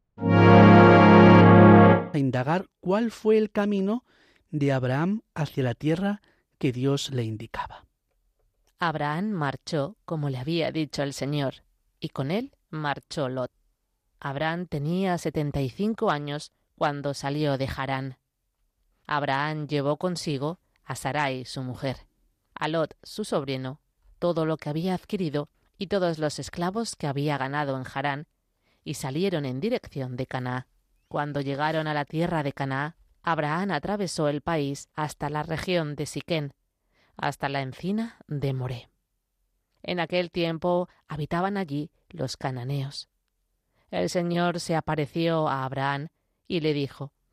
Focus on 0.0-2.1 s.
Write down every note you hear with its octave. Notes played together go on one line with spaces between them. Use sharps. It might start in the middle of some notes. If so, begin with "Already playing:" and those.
G#2 F3 A#3 C#4 A#4